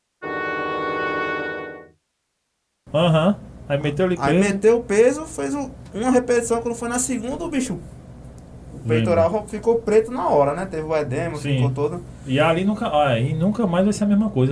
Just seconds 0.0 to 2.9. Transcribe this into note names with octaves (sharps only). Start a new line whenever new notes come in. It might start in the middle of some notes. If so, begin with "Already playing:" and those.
E2 G2 D3 D#3 F#4